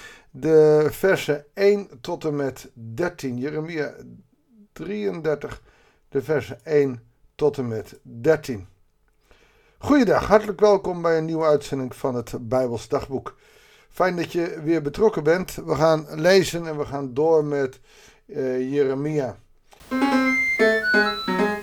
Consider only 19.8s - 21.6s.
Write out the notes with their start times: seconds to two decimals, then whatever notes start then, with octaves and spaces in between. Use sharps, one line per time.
19.91 C4
20.01 C#4
20.12 C4
20.25 C7
20.59 A3 A6
20.82 F#6
20.94 G#3
21.05 E6
21.28 F#3
21.39 G#3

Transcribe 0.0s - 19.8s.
de versen 1 tot en met 13. Jeremia 33, de versen 1 tot en met 13. Goeiedag, hartelijk welkom bij een nieuwe uitzending van het Bijbels Dagboek. Fijn dat je weer betrokken bent. We gaan lezen en we gaan door met Jeremia.